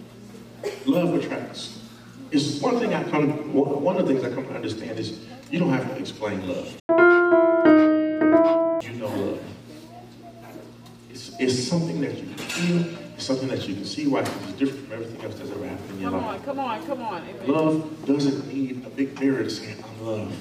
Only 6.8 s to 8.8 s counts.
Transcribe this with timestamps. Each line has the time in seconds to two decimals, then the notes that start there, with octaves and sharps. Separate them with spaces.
6.89 E4
6.98 F4
7.31 E4
7.65 D#4
8.21 D#4
8.32 E4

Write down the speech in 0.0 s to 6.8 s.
Love attracts. It's one thing I come, one of the things I come to understand is you don't have to explain love.